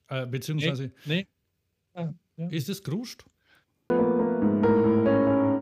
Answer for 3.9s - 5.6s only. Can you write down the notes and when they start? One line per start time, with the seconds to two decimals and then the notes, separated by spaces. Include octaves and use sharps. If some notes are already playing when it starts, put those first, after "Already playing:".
Already playing: F3 A3 B3 B4
3.99 A#3
4.19 A#3
4.42 G#2
4.62 A2 A#4
4.84 A2
5.06 C#4
5.27 C#4